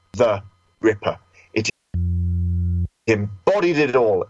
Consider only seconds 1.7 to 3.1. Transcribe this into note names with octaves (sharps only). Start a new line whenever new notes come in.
F2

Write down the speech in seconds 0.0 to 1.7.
the Ripper. It